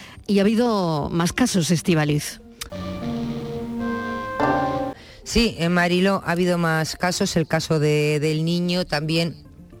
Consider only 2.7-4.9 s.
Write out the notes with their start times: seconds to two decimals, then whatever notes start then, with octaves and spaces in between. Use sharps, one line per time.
2.72 E1 F#2 D5
3.02 F1 D2 A#3
3.79 G#2 C5
4.40 E1 A#2 C#3 C#4 D4 G4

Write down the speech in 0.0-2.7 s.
Y ha habido más casos, Estivaliz.